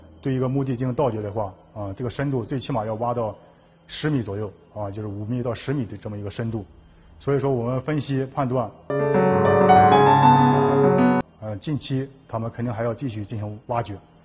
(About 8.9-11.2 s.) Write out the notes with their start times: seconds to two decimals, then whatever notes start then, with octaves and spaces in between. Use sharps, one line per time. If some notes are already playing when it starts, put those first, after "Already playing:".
Already playing: C#3 D5
8.99 A3
9.14 F#3
9.31 G#2
9.45 G#2 D5
9.61 F#3
9.69 F#5
9.76 G#2
9.92 C#3 G#5
10.06 C#3 A5
10.22 B3 A5
10.37 B3
10.53 C#3
10.68 C#3
10.83 F#3
10.98 B3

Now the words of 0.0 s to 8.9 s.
对一个墓地进行盗掘的话，啊，这个深度最起码要挖到十米左右，啊，就是五米到十米的这么一个深度。所以说，我们分析判断，